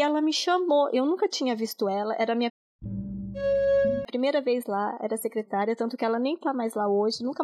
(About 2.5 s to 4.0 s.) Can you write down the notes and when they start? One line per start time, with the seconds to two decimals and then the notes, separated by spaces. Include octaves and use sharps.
2.82 B1 A2 G3
3.35 C#5
3.84 A3 B3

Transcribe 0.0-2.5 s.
ela me chamou. Eu nunca tinha visto ela. Era a minha